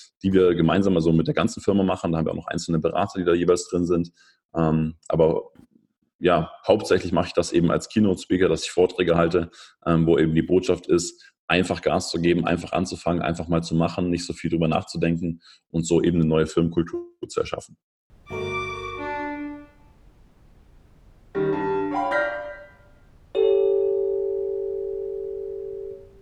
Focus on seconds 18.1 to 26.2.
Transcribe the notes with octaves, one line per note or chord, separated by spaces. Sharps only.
G1 A3 F#4 A#4 D6
D4
D#3 G3 C#4
G2
C#5 F5 G5 B5
D5 F6 G6 A#6 B6
G4 A4 C#5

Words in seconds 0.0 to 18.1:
die wir gemeinsam also mit der ganzen Firma machen. Da haben wir auch noch einzelne Berater, die da jeweils drin sind. Ähm, aber ja, hauptsächlich mache ich das eben als Keynote-Speaker, dass ich Vorträge halte, ähm, wo eben die Botschaft ist, einfach Gas zu geben, einfach anzufangen, einfach mal zu machen, nicht so viel drüber nachzudenken und so eben eine neue Firmenkultur zu erschaffen.